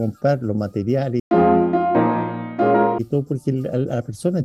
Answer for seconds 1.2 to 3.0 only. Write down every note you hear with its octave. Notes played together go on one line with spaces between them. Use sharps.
F2 F3 G#3 F4
F4
A#2 F3 A#3 D#4
A#2 G#3 C#4 F4
F4 A#4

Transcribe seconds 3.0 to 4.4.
y todo, porque a la persona